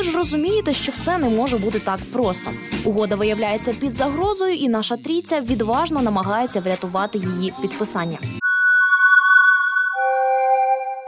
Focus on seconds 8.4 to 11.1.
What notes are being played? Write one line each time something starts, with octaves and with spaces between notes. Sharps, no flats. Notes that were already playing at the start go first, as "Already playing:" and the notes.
C#6 F#6
C5 G5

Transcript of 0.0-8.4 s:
ж розумієте, що все не може бути так просто. Угода виявляється під загрозою, і наша трійця відважно намагається врятувати її підписання.